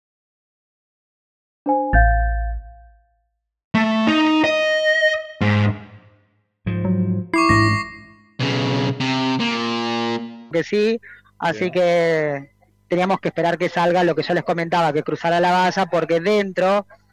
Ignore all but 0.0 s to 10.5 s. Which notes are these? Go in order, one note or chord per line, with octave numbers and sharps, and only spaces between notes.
D4 C5 G#5
A1 F5 G6 A6
A3
D#4
D#5
G#2
G#2 F3
F#3
E4 C#6 D6 C7
A1 G#2 D4 A#6
B1 C#3
C3
A#2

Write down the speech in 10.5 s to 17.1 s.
que sí, así que teníamos que esperar que salga lo que yo les comentaba, que cruzara la valla, porque dentro